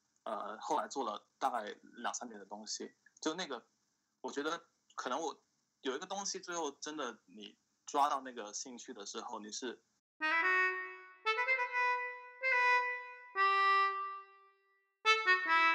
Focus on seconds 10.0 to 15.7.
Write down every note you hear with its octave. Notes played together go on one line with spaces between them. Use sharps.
D#4
E4
F#4
A4
B4
C5
B4
B4
C5
B4
G4
A4
F#4
E4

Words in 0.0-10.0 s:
呃后来做了大概两三年的东西，就那个我觉得可能我有一个东西最后真的你抓到那个兴趣的时候，你是